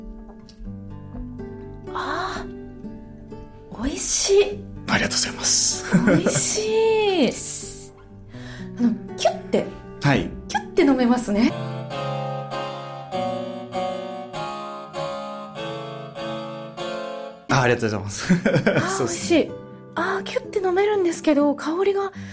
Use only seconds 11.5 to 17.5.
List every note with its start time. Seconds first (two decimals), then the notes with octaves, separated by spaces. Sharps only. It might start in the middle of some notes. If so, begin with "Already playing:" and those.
Already playing: C3 E3 A3 D4 F4
11.90 C#3 F3 G#3 C4 D#4
12.51 C#3 F3 G#3 C4 D#4
13.12 A#2 F#3 B3
13.72 A#2 F#3 B3
14.34 D#3 G#3 C#4 F4
14.94 D#3 G#3 C#4 F4
15.55 C#3 E3 A3
16.15 C#3 E3 A3
16.77 F3 A3 C#4 F4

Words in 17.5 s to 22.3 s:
あありがとうございます。あ美味しい。ああ、キュッて飲めるんですけど、香りが、